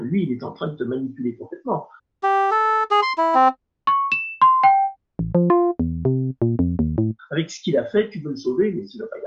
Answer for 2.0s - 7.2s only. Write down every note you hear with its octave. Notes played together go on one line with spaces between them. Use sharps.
G4
A4
G#4
C6
E4
C4
C#6
E7
C6
G5
A1
F3
F4
E2
C3
A#2
F2
D#2
A2